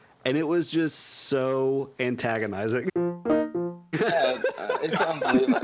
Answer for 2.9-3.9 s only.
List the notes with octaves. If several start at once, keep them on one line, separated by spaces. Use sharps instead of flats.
F3
A#3 D#4
F3